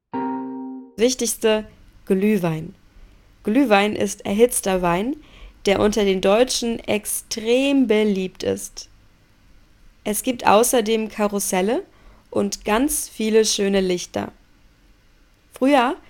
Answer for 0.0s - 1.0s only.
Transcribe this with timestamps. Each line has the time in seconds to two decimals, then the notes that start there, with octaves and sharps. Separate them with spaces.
0.14 C4 G4 A#4 A#5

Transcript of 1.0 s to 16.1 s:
Wichtigste, Glühwein. Glühwein ist erhitzter Wein, der unter den Deutschen extrem beliebt ist. Es gibt außerdem Karusselle und ganz viele schöne Lichter. Früher